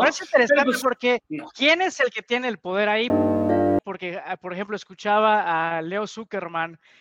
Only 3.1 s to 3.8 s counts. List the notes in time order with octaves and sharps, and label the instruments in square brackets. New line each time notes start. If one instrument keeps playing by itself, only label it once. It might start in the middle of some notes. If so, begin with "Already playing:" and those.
Already playing: [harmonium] G2 [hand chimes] A#3 D#4 A4 D#5
[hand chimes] F4 A4 D5 F5